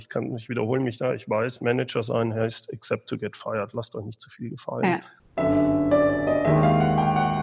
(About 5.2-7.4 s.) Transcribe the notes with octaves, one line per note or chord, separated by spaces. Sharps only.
G1 F#2 D3 E5
D5
D5
D#5
D#2 D#3 G#3 E5
F5
F#5
G5
F#5